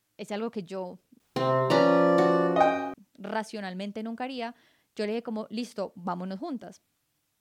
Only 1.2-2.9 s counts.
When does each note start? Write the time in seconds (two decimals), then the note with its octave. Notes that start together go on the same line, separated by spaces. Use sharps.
1.36 C3 C4
1.70 F3 C#4 B4 D5 A#5
2.18 F#4
2.56 D#5 G5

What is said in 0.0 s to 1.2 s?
es algo que yo